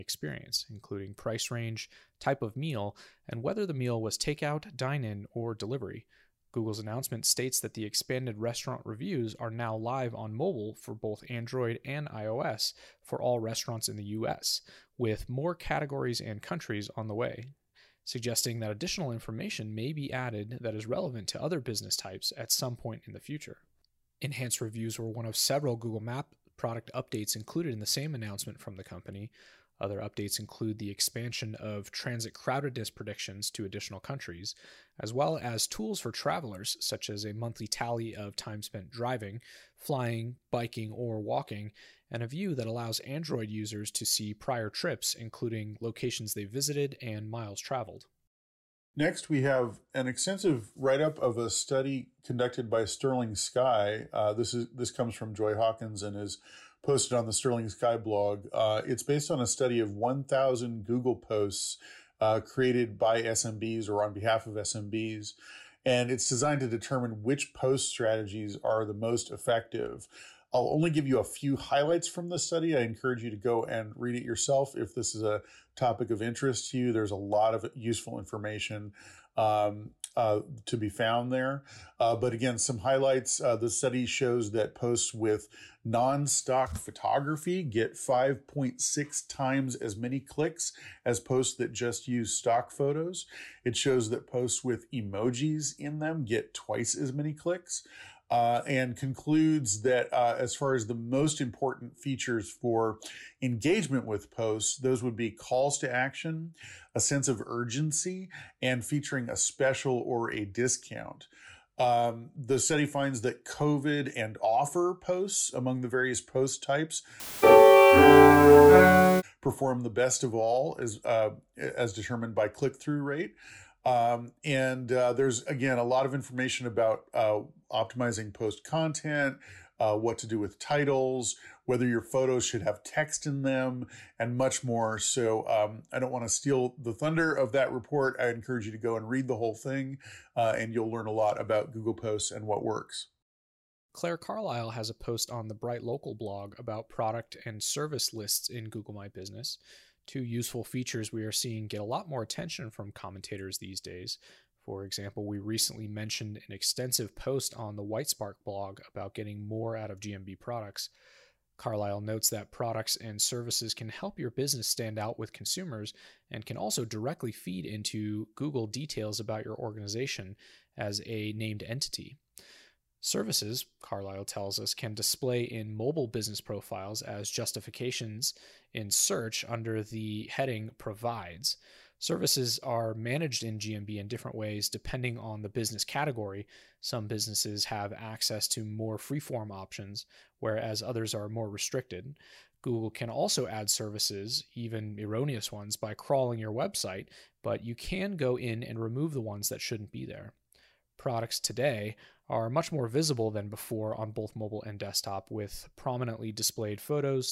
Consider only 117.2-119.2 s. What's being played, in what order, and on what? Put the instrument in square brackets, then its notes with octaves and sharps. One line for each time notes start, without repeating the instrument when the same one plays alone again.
[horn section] G4 [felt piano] A4 [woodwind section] C#5
[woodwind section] F2 [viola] D3
[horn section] F#3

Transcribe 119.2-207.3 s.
perform the best of all as, uh, as determined by click through rate. Um, and uh, there's again a lot of information about uh, optimizing post content, uh, what to do with titles, whether your photos should have text in them, and much more. So um, I don't want to steal the thunder of that report. I encourage you to go and read the whole thing, uh, and you'll learn a lot about Google Posts and what works. Claire Carlisle has a post on the Bright Local blog about product and service lists in Google My Business. Two useful features we are seeing get a lot more attention from commentators these days. For example, we recently mentioned an extensive post on the Whitespark blog about getting more out of GMB products. Carlisle notes that products and services can help your business stand out with consumers and can also directly feed into Google details about your organization as a named entity. Services, Carlisle tells us, can display in mobile business profiles as justifications in search under the heading Provides. Services are managed in GMB in different ways depending on the business category. Some businesses have access to more freeform options, whereas others are more restricted. Google can also add services, even erroneous ones, by crawling your website, but you can go in and remove the ones that shouldn't be there products today are much more visible than before on both mobile and desktop with prominently displayed photos,